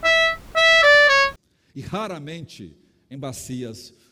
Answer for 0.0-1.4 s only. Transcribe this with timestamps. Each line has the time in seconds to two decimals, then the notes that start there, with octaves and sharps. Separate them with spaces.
0.04 E5
0.56 E5
0.83 D5
1.09 C#5